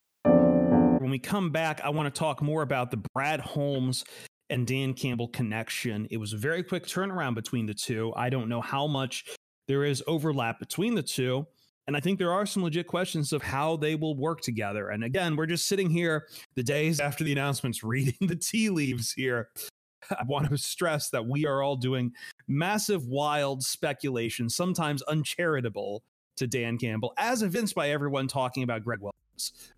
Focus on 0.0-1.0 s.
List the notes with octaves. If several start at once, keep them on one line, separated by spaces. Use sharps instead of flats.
E2 D3 F3 C4 D5
E2 D3 F3 C4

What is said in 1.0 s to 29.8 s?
When we come back, I want to talk more about the Brad Holmes and Dan Campbell connection. It was a very quick turnaround between the two. I don't know how much there is overlap between the two. And I think there are some legit questions of how they will work together. And again, we're just sitting here the days after the announcements, reading the tea leaves here. I want to stress that we are all doing massive, wild speculation, sometimes uncharitable, to Dan Campbell, as evinced by everyone talking about Gregg Williams.